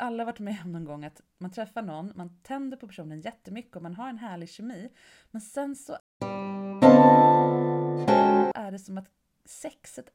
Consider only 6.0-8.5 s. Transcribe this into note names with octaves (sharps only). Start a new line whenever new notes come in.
G3
D3 B3 C4 F4 D#5 A5
G#3 C#4 F#4 A4 C5 G5